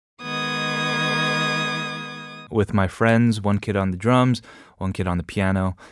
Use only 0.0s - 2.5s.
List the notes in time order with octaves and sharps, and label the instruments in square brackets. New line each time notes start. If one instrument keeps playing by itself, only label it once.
[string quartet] D#3 G#3 B3 D#6 G#6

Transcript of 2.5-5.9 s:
with my friends. One kid on the drums, one kid on the piano,